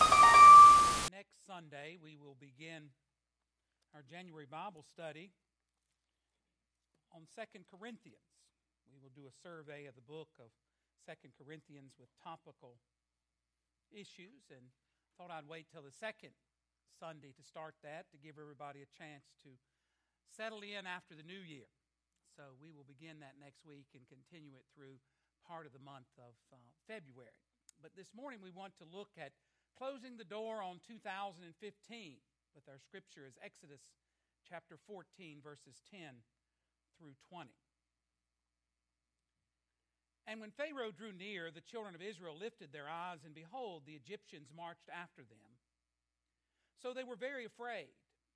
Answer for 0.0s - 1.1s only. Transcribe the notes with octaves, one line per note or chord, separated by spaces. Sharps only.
D#6
D6
A#5
D6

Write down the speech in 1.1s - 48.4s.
Next Sunday, we will begin our January Bible study on Second Corinthians. We will do a survey of the book of Second Corinthians with topical issues, and thought I'd wait till the second Sunday to start that to give everybody a chance to settle in after the new year. So we will begin that next week and continue it through part of the month of uh, February. But this morning we want to look at closing the door on 2015 with our scripture is Exodus chapter 14 verses 10 through 20. And when Pharaoh drew near, the children of Israel lifted their eyes, and behold, the Egyptians marched after them. So they were very afraid,